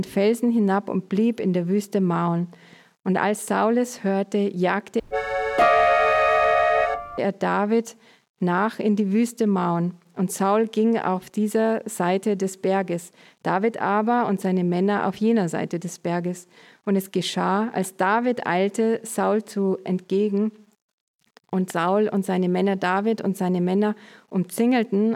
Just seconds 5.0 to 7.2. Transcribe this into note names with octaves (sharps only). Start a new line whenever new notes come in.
A4 C#5 F#5
D5 D#5 F5